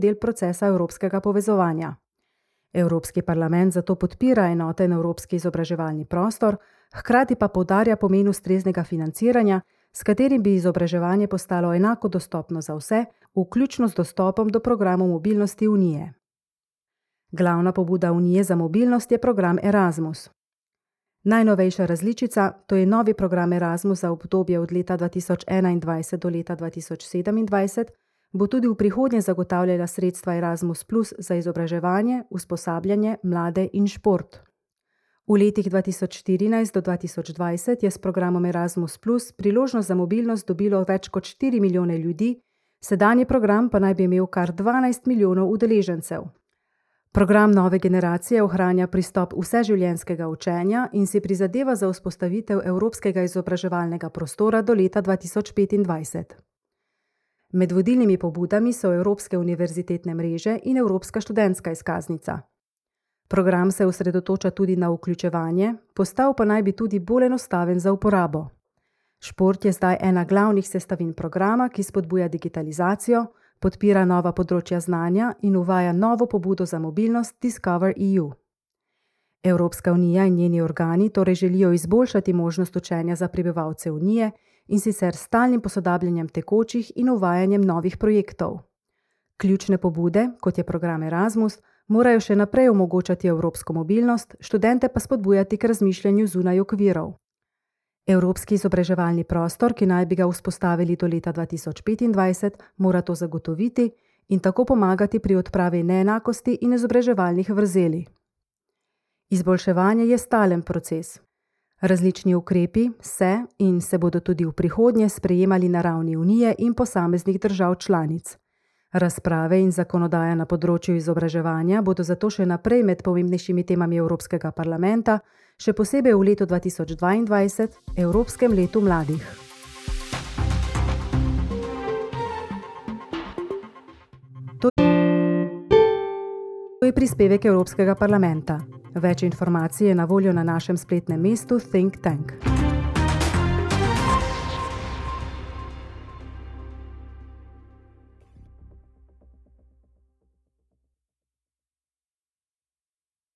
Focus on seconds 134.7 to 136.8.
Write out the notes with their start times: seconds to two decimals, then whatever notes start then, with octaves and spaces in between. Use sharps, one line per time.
134.78 F3 D4
135.71 G4 A4